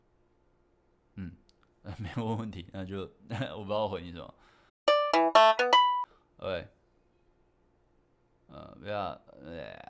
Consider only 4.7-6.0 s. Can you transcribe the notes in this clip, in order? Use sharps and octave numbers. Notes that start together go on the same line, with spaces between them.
D5
E3
A3
B3
B5